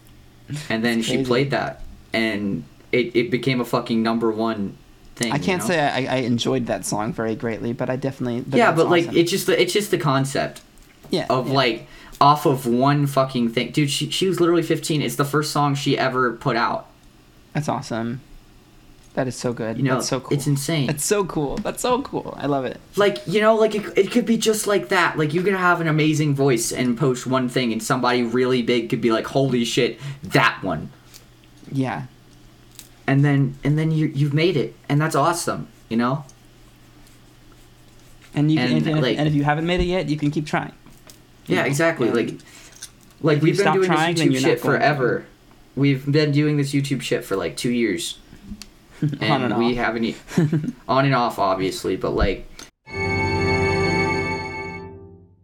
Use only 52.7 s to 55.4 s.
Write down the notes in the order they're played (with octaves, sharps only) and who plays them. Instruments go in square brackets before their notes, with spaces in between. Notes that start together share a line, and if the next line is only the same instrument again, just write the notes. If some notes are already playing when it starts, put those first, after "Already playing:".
[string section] G1 F2 E4 G4 A5 C#7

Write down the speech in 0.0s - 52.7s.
and then she played that and it, it became a fucking number one thing I can't know? say I, I enjoyed that song very greatly, but I definitely. But yeah but like it's just the it's just the concept yeah, of yeah. like off of one fucking thing dude she, she was literally 15 it's the first song she ever put out that's awesome. That is so good. you know that's so cool. it's insane That's so cool. That's so cool. I love it. like you know like it, it could be just like that like you can have an amazing voice and post one thing and somebody really big could be like holy shit that one Yeah, and then and then you you've made it and that's awesome you know and you can, And, and, like- and if you haven't made it yet, you can keep trying. Yeah exactly and- like like we've been doing trying, this youtube shit forever we've been doing this youtube shit for like two years on and we off. haven't e- on and off obviously but like